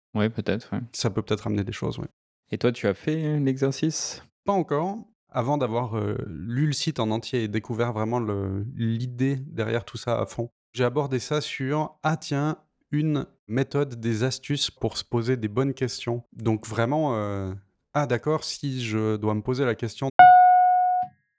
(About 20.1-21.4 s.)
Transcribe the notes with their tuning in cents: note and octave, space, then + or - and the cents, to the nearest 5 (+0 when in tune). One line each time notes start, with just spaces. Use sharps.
F#5 -30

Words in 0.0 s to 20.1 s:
Oui, peut-être, ouais. Ça peut peut-être amener des choses, oui. Et toi, tu as fait l'exercice? Pas encore. Avant d'avoir euh, lu le site en entier et découvert vraiment l'idée derrière tout ça à fond, j'ai abordé ça sur ah tiens une méthode, des astuces pour se poser des bonnes questions. Donc vraiment euh, ah d'accord si je dois me poser la question